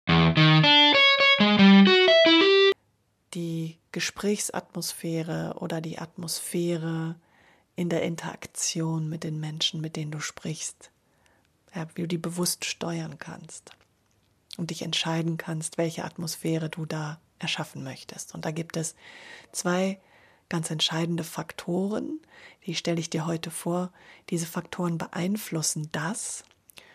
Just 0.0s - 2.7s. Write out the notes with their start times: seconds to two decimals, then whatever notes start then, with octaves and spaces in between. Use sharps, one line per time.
0.09 E2
0.37 D#3
0.64 D4
0.94 C#5
1.20 C#5
1.40 G#3
1.59 G3
1.87 F#4
2.08 E5
2.26 E4
2.41 G4